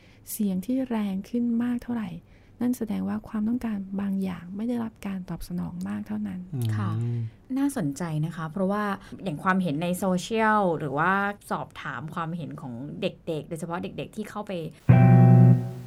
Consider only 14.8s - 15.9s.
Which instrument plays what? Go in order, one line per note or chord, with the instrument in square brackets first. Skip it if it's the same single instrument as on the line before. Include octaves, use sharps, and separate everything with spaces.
[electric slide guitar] B2 F3 F#3 C5 E5 G5